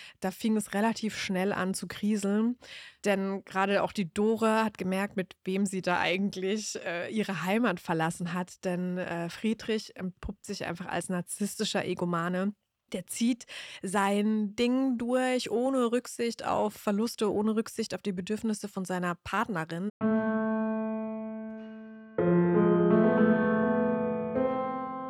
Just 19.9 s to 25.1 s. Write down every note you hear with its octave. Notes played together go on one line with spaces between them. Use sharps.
A3
F3
G#3
A3
B3
A3
B3
C4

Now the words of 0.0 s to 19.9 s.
Da fing es relativ schnell an zu kriseln, denn gerade auch die Dore hat gemerkt, mit wem sie da eigentlich äh, ihre Heimat verlassen hat, denn äh, Friedrich entpuppt sich einfach als narzisstischer Egomane. Der zieht sein Ding durch, ohne Rücksicht auf Verluste, ohne Rücksicht auf die Bedürfnisse von seiner Partnerin.